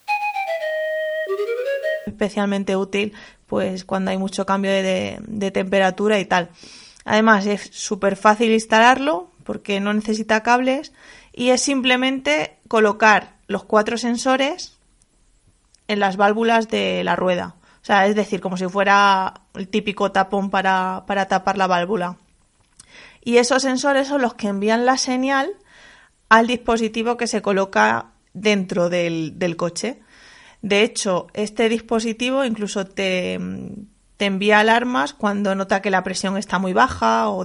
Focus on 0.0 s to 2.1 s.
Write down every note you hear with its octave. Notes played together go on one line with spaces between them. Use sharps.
G#5
G#5
G5
E5
D#5
G4
G#4
A#4
B4
C#5
D#5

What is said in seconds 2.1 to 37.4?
especialmente útil pues cuando hay mucho cambio de, de temperatura y tal. Además es súper fácil instalarlo porque no necesita cables y es simplemente colocar los cuatro sensores en las válvulas de la rueda. O sea, es decir, como si fuera el típico tapón para, para tapar la válvula. Y esos sensores son los que envían la señal al dispositivo que se coloca dentro del, coche. De hecho, este dispositivo incluso te, envía alarmas cuando nota que la presión está muy baja o